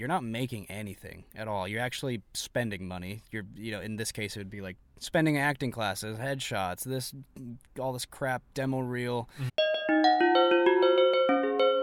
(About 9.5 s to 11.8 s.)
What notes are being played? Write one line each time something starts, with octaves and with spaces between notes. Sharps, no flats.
D#5
D#5
D#4
F#5
F4
C5
F4
F#4
C5
C5
C5
C#4
G#4
C5